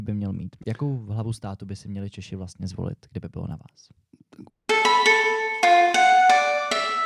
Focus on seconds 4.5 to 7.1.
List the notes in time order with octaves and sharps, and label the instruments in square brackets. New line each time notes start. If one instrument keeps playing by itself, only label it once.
[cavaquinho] A4
B5
A4
F4
F#5
D5
E5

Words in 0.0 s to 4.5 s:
by měl mít? Jakou hlavu státu by si měli Češi vlastně zvolit, kdyby bylo na vás? Tak